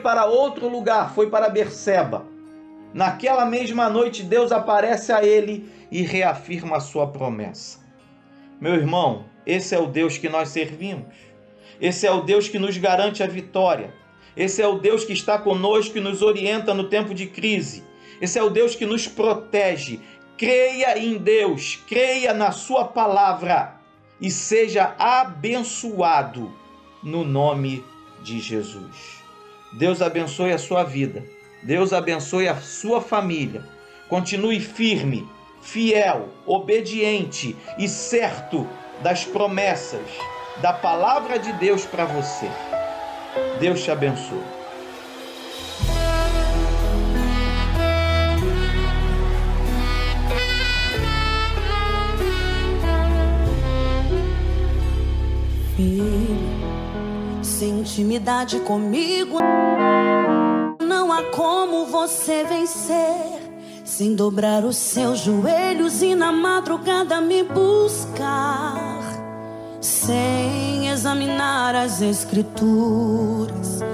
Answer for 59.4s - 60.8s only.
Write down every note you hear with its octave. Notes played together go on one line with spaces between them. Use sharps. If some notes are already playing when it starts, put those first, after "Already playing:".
Already playing: F3 A3 C4 E4
D#3 G#3 C4 F4
D#3 F#3 A#3 D#4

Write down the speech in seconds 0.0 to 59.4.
para outro lugar, foi para Berseba. Naquela mesma noite, Deus aparece a ele e reafirma a sua promessa. Meu irmão, esse é o Deus que nós servimos. Esse é o Deus que nos garante a vitória. Esse é o Deus que está conosco e nos orienta no tempo de crise. Esse é o Deus que nos protege. Creia em Deus, creia na Sua palavra e seja abençoado no nome de Jesus. Deus abençoe a sua vida. Deus abençoe a sua família. Continue firme, fiel, obediente e certo das promessas da palavra de Deus para você. Deus te abençoe. Filho, sem intimidade comigo